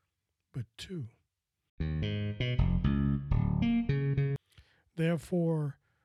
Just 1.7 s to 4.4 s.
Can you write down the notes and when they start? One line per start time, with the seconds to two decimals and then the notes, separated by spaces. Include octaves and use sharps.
1.80 D#2
2.02 G#2
2.40 B2
2.58 F1
2.84 C#2
3.31 D1
3.62 A#3
3.89 C#3
4.17 C#3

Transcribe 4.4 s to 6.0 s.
Therefore,